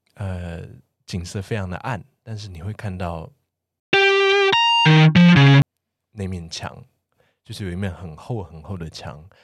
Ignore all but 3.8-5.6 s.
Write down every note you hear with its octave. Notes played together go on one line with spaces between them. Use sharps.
G4
A#5
D#3
F3
C#3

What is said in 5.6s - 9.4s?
那面墙，就是有一面很厚很厚的墙，